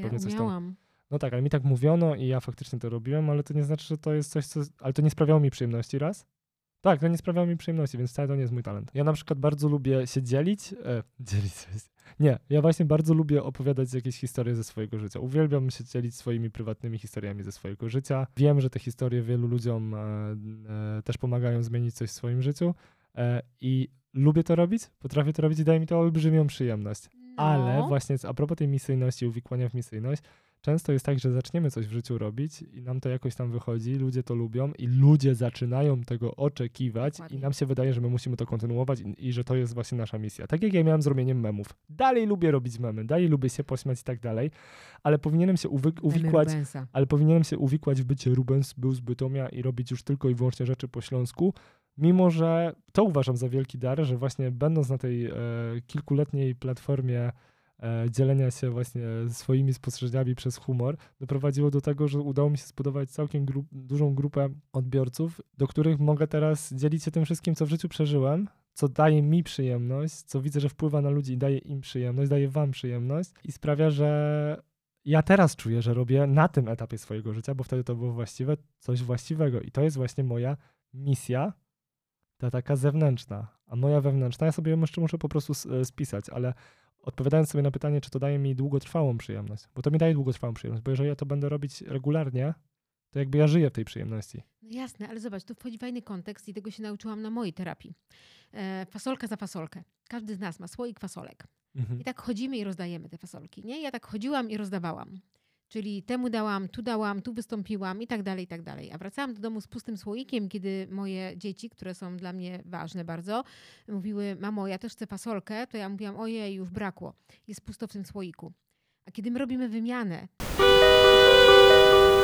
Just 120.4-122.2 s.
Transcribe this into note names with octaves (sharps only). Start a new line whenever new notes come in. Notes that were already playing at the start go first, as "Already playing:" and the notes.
G4 B4
D#5
G4
C5
G4
D#5
G4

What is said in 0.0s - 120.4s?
ja pewnie coś tam... No tak, ale mi tak mówiono i ja faktycznie to robiłem, ale to nie znaczy, że to jest coś, co... Ale to nie sprawiało mi przyjemności raz. Tak, to nie sprawiało mi przyjemności, więc wcale to nie jest mój talent. Ja na przykład bardzo lubię się dzielić. E, dzielić Nie, ja właśnie bardzo lubię opowiadać jakieś historie ze swojego życia. Uwielbiam się dzielić swoimi prywatnymi historiami ze swojego życia. Wiem, że te historie wielu ludziom e, e, też pomagają zmienić coś w swoim życiu e, i lubię to robić, potrafię to robić i daje mi to olbrzymią przyjemność. No. Ale właśnie a propos tej misyjności, uwikłania w misyjność, często jest tak, że zaczniemy coś w życiu robić i nam to jakoś tam wychodzi, ludzie to lubią i ludzie zaczynają tego oczekiwać Dokładnie. i nam się wydaje, że my musimy to kontynuować i, i, że to jest właśnie nasza misja. Tak jak ja miałem z robieniem memów. Dalej lubię robić memy, dalej lubię się pośmiać i tak dalej, ale powinienem się uwy- uwikłać, ale powinienem się uwikłać w bycie Rubens, był z Bytomia i robić już tylko i wyłącznie rzeczy po śląsku, mimo że to uważam za wielki dar, że właśnie będąc na tej e, kilkuletniej platformie dzielenia się właśnie swoimi spostrzeżeniami przez humor, doprowadziło do tego, że udało mi się zbudować całkiem gru dużą grupę odbiorców, do których mogę teraz dzielić się tym wszystkim, co w życiu przeżyłem, co daje mi przyjemność, co widzę, że wpływa na ludzi i daje im przyjemność, daje wam przyjemność i sprawia, że ja teraz czuję, że robię na tym etapie swojego życia, bo wtedy to było właściwe, coś właściwego i to jest właśnie moja misja, ta taka zewnętrzna. A moja wewnętrzna, ja sobie jeszcze muszę po prostu e, spisać, ale odpowiadając sobie na pytanie, czy to daje mi długotrwałą przyjemność, bo to mi daje długotrwałą przyjemność, bo jeżeli ja to będę robić regularnie, to jakby ja żyję w tej przyjemności. No jasne, ale zobacz, tu wchodzi fajny kontekst i tego się nauczyłam na mojej terapii. E, fasolka za fasolkę. Każdy z nas ma słoik fasolek. Mhm. I tak chodzimy i rozdajemy te fasolki, nie? Ja tak chodziłam i rozdawałam. Czyli temu dałam, tu dałam, tu wystąpiłam i tak dalej, i tak dalej. A wracałam do domu z pustym słoikiem, kiedy moje dzieci, które są dla mnie ważne bardzo, mówiły, mamo, ja też chcę fasolkę, to ja mówiłam, ojej, już brakło. Jest pusto w tym słoiku. A kiedy my robimy wymianę,